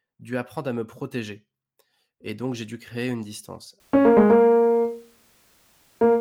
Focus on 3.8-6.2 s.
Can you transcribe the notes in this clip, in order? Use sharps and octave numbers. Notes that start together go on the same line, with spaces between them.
C#4
A#3
G#3
A#3
A#3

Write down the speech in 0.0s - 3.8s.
dû apprendre à me protéger. Et donc, j'ai dû créer une distance.